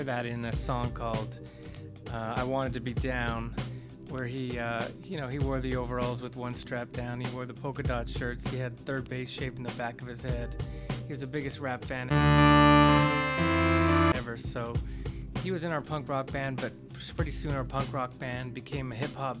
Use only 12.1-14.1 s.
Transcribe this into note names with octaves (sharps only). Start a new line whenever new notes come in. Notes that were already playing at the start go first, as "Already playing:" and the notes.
Already playing: D2 D3
D4
C4
F2 E3
D4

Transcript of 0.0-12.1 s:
that in a song called uh, "I Wanted to Be Down," where he, uh, you know, he wore the overalls with one strap down. He wore the polka dot shirts. He had third base shaved in the back of his head. He was the biggest rap fan